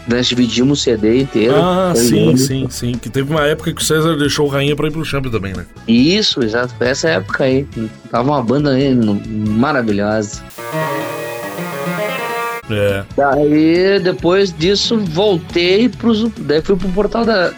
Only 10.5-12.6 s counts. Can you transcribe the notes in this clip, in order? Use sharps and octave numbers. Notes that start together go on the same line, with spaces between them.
A#2
D#3
C3
C#3
A#2
G2
F3
C#3
F3
G#3
C4
A#3
A#3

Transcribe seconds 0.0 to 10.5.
Nós dividimos o CD inteiro. Ah, sim, lindo. sim, sim. Que teve uma época que o César deixou o Rainha pra ir pro Champ também, né? Isso, exato. Foi essa época aí. Tava uma banda aí maravilhosa.